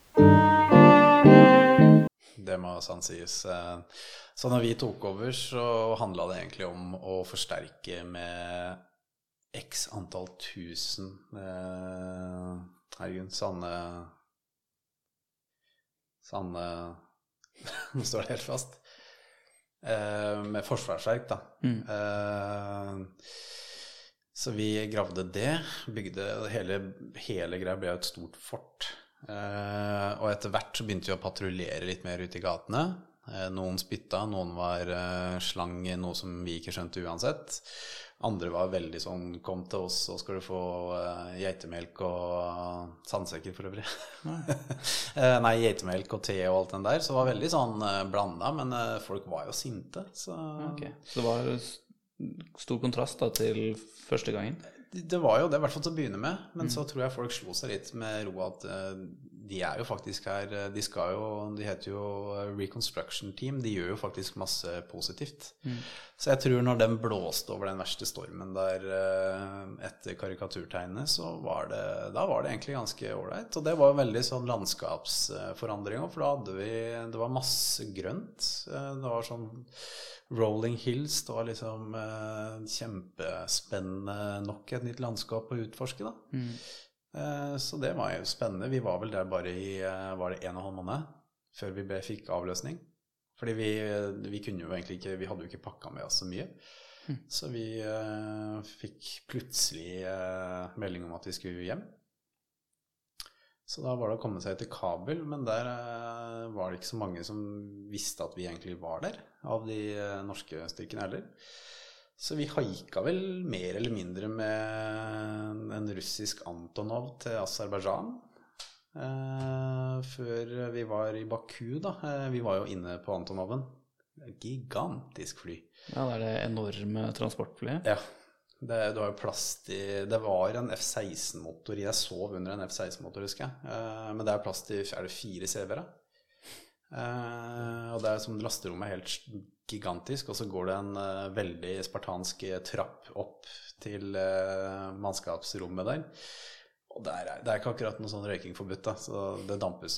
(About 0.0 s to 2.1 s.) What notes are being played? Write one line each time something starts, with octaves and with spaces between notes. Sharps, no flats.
G2 D#3 G3 D4 D#4 A4
D3 G3 A#3 D4 F4 C5
D3 G3 A#3 C4 D#4 G4
D#3 A3 D#4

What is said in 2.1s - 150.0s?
Det må sant sies. Eh, Så når vi tok over, så handla det egentlig om å forsterke med x antall tusen eh, Herregud, Sanne Sanne Nå står det helt fast. Eh, med forsvarsverk, da. Mm. så vi gravde det. Bygde Hele, hele greia ble et stort fort. Eh, og etter hvert så begynte vi å patruljere litt mer ute i gatene. Eh, noen spytta, noen var eh, slang noe som vi ikke skjønte uansett. Andre var veldig sånn 'kom til oss, så skal du få geitemelk og sandsekker', for øvrig. Nei, geitemelk og te og alt den der. Så det var veldig sånn blanda, men folk var jo sinte, så okay. Så det var stor kontrast da til første gangen? Det var jo det, i hvert fall til å begynne med. Men så tror jeg folk slo seg litt med ro at eh, de er jo faktisk her eh, De skal jo De heter jo eh, Reconstruction Team. De gjør jo faktisk masse positivt. Så jeg tror når den blåste over den verste stormen der etter karikaturtegnene, så var det Da var det egentlig ganske ålreit. Og det var veldig sånn landskapsforandring òg, for da hadde vi Det var masse grønt. Det var sånn Rolling Hills, det var liksom kjempespennende nok et nytt landskap å utforske, da. Mm. Så det var jo spennende. Vi var vel der bare i eh, var det en og en halv måned før vi fikk avløsning. Fordi vi, vi kunne jo egentlig ikke Vi hadde jo ikke pakka med oss så mye. Så vi uh, fikk plutselig uh, melding om at vi skulle hjem. Så da var det å komme seg til Kabul, men der uh, var det ikke så mange som visste at vi egentlig var der, av de eh, norske styrkene heller. Så vi haika vel mer eller mindre med en russisk Antonov til Aserbajdsjan. Eh, før vi var i Baku, da. Eh, vi var jo inne på Antonoven. Gigantisk fly. Ja, det er det enorme transportflyet? Ja. Det, det var jo plass til Det var en F-16-motor Jeg sov under en F-16-motor, husker jeg. Eh, men det er plass til er det fire CV-ere. Eh, og det er som lasterommet er helt gigantisk, og så går det en uh, veldig spartansk trapp opp til uh, mannskapsrommet der. Og der er, det er ikke akkurat noe sånn røyking forbudt, da, så det dampes